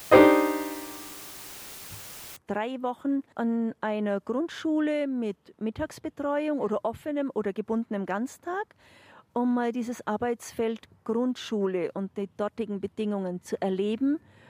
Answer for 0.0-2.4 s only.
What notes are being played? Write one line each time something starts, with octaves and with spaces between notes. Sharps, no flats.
D4 D#4 G4 C5 D#5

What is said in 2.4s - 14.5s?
Drei Wochen an einer Grundschule mit Mittagsbetreuung oder offenem oder gebundenem Ganztag, um mal dieses Arbeitsfeld Grundschule und die dortigen Bedingungen zu erleben